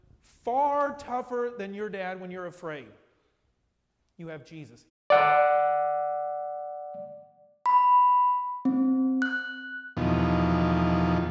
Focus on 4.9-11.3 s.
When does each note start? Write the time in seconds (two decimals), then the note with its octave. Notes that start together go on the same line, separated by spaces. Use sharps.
5.10 D5 F#5
7.66 B5
8.65 C4
9.22 F#6
9.97 E2 B2 D#3 F3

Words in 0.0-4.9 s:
far tougher than your dad when you're afraid. You have Jesus.